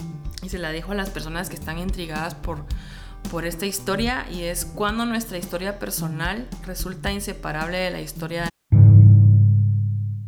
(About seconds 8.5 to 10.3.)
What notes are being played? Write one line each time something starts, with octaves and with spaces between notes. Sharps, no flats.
G#2 C#3 E3 G3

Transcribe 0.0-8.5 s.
y se la dejo a las personas que están intrigadas por, por esta historia y es cuando nuestra historia personal resulta inseparable de la historia de